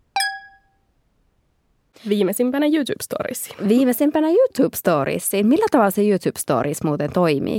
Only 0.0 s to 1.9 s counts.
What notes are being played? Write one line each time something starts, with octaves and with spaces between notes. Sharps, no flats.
G5 G#6